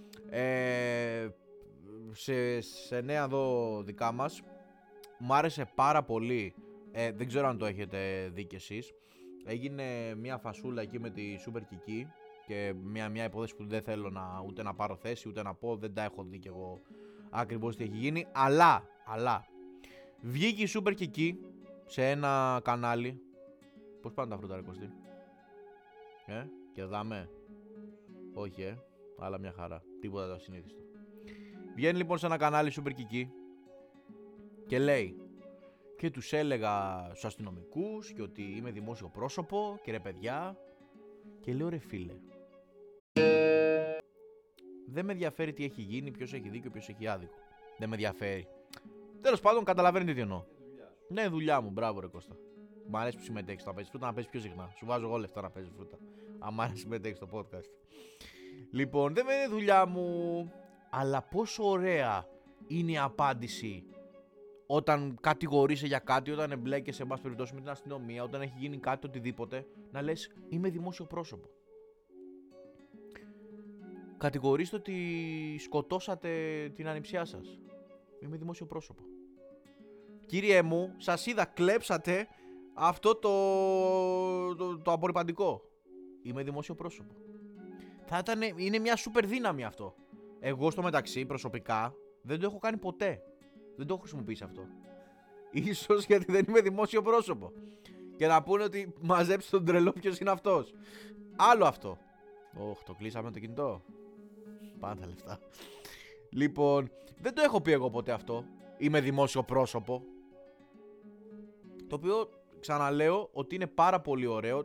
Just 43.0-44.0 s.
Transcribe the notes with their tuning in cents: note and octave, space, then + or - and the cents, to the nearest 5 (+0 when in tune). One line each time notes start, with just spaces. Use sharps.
D#3 +25